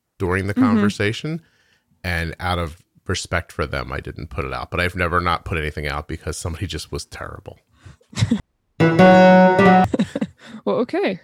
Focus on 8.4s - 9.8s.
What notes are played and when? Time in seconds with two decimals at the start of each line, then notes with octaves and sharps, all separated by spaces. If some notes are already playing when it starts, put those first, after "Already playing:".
8.80 E3
8.99 F#3
9.59 G3
9.65 F#3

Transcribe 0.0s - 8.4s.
during the conversation. And out of respect for them i didn't put it out. But i've never not put anything out because somebody just was terrible.